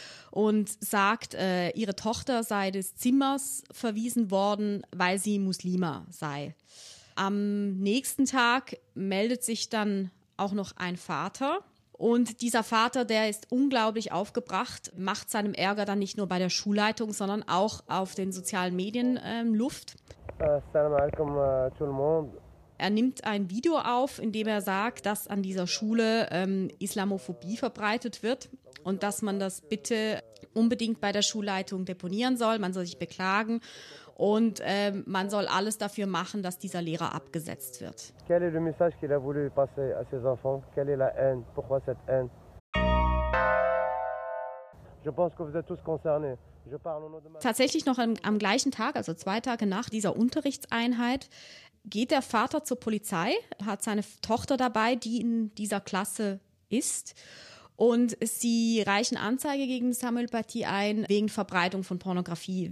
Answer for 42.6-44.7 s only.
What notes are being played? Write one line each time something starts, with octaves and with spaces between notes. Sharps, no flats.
B1 D#5 A#5 C#6 D#6
C5 D#5 E5 F#5 A5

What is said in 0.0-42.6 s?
und sagt, äh, ihre Tochter sei des Zimmers verwiesen worden, weil sie Muslima sei. Am nächsten Tag meldet sich dann auch noch ein Vater. Und dieser Vater, der ist unglaublich aufgebracht, macht seinem Ärger dann nicht nur bei der Schulleitung, sondern auch auf den sozialen Medien ähm, Luft. Assalamu alaikum äh. Er nimmt ein Video auf, in dem er sagt, dass an dieser Schule ähm, Islamophobie verbreitet wird und dass man das bitte unbedingt bei der Schulleitung deponieren soll. Man soll sich beklagen und ähm, man soll alles dafür machen, dass dieser Lehrer abgesetzt wird. Quel est le message qu'il a voulu passer à ses enfants? Quelle est la haine? Pourquoi cette haine?